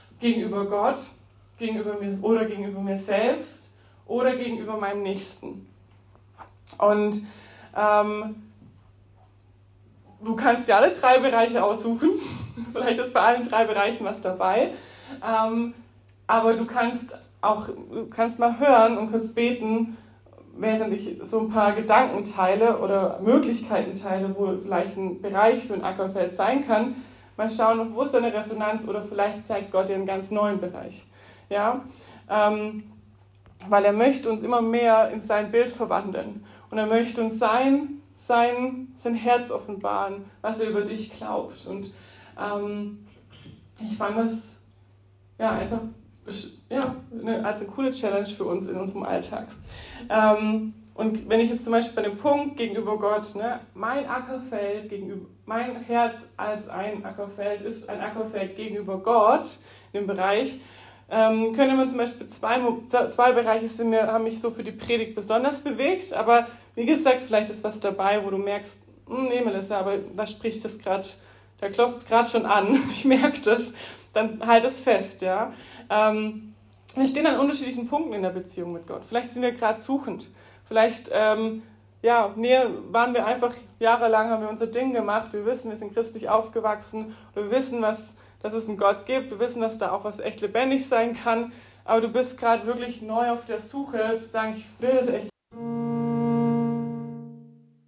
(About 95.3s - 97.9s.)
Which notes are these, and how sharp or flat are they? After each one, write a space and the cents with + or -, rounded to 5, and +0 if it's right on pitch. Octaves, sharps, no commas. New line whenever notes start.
D3 -10 A#3 +0